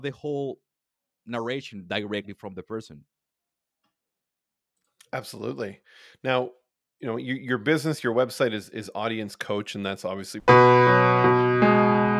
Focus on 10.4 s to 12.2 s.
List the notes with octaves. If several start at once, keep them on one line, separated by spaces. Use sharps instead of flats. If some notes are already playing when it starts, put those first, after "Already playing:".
B2 B4
F#3
B2
G#3